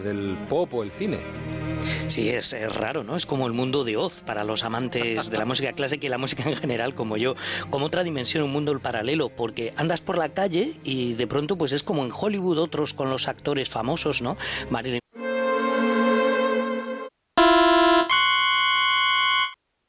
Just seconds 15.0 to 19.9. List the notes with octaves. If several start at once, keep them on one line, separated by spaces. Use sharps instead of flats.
A#3 C#4 A4 C5
E4 F4
C6 C#6 F#6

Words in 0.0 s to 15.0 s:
del pop o el cine. Sí, es, es raro, ¿no? Es como el mundo de Oz para los amantes de la música clásica y la música en general, como yo, como otra dimensión, un mundo paralelo, porque andas por la calle y de pronto, pues es como en Hollywood, otros con los actores famosos, ¿no? Marilyn